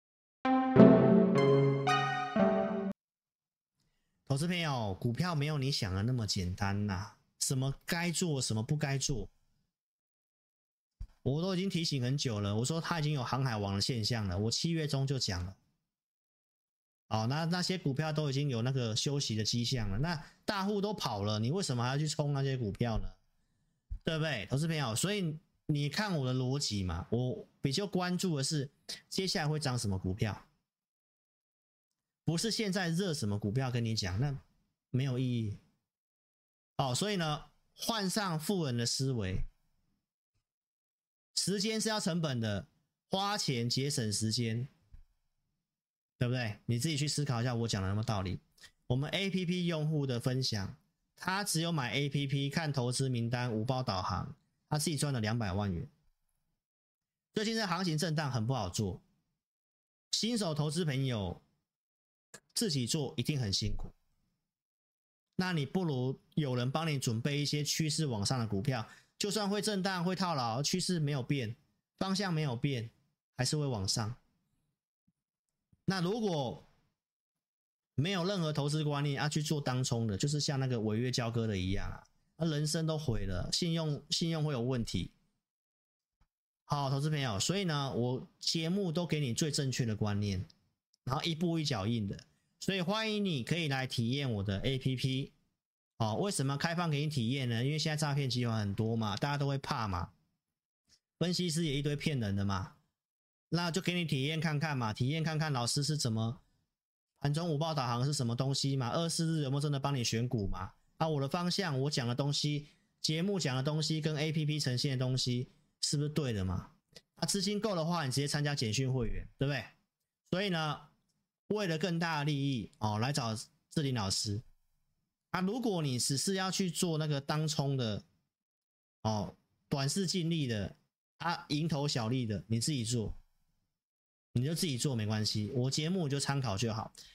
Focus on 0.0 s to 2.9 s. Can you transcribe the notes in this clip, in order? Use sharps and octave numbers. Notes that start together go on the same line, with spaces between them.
C4
C3 E3 F#3 A3
C#3 C6
F#5 G5 D#6 F#6 A#6
G3 A3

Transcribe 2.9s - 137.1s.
投资朋友，股票没有你想的那么简单呐，什么该做，什么不该做。我都已经提醒很久了，我说他已经有航海王的现象了。我七月中就讲了，哦，那那些股票都已经有那个休息的迹象了。那大户都跑了，你为什么还要去冲那些股票呢？对不对，投资朋友？所以你看我的逻辑嘛，我比较关注的是接下来会涨什么股票，不是现在热什么股票跟你讲，那没有意义。哦，所以呢，换上富人的思维。时间是要成本的，花钱节省时间，对不对？你自己去思考一下，我讲的那么道理。我们 APP 用户的分享，他只有买 APP 看投资名单、无包导航，他自己赚了两百万元。最近这行情震荡很不好做，新手投资朋友自己做一定很辛苦。那你不如有人帮你准备一些趋势往上的股票。就算会震荡、会套牢，趋势没有变，方向没有变，还是会往上。那如果没有任何投资观念，啊、去做当冲的，就是像那个违约交割的一样啊，那人生都毁了，信用信用会有问题。好，投资朋友，所以呢，我节目都给你最正确的观念，然后一步一脚印的，所以欢迎你可以来体验我的 APP。哦，为什么开放给你体验呢？因为现在诈骗集团很多嘛，大家都会怕嘛，分析师也一堆骗人的嘛，那就给你体验看看嘛，体验看看老师是怎么盘中午报导航是什么东西嘛，二四日有没有真的帮你选股嘛？啊，我的方向，我讲的东西，节目讲的东西跟 APP 呈现的东西 是不是对的嘛？啊，资金够的话，你直接参加简讯会员，对不对？所以呢，为了更大的利益哦，来找志霖老师。啊，如果你只是要去做那个当冲的，哦，短视尽力的，啊，蝇头小利的，你自己做，你就自己做没关系，我节目就参考就好。